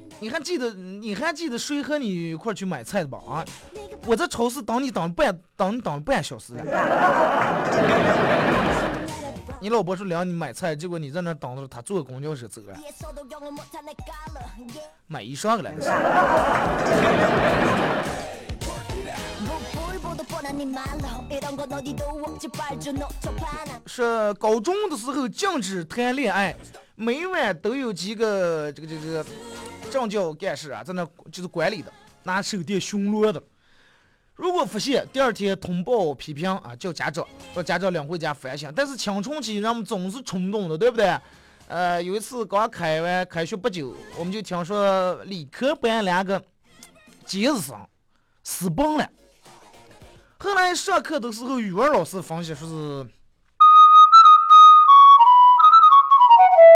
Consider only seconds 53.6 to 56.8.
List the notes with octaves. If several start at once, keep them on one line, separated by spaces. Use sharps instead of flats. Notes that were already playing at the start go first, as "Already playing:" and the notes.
Already playing: D#6
E6
D#6
D#6
C#6
A#5
B5
E6
D#6
E6
D#6
C#6
C#6
B5
A#5
F#5
F#5
E5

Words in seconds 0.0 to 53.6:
你还记得你还记得谁和你一块去买菜的吧？啊！我在超市等你等半等你等了半小时了。你老婆说领你买菜，结果你在那等着，他坐公交车走了。买衣裳了。是高中的时候禁止谈恋爱，每晚都有几个这个这个这个政教干事啊，在那就是管理的，拿手电巡逻的。如果发现，第二天通报批评啊，叫家长，让家长领回家反省。但是青春期人们总是冲动的，对不对？呃，有一次刚开完开学不久，我们就听说理科班两个尖子生私奔了。后来上课的时候，语文老师分析说是